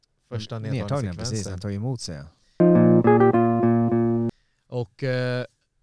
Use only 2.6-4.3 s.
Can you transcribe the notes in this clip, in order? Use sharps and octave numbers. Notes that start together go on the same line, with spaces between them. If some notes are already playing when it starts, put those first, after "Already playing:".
Already playing: F3 D#4
A#2
A#2 G#4
G4
A#2 F4
A#2
A#2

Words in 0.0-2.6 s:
första Nedtagningen, precis. nedtagningssekvensen. Han tog emot sig.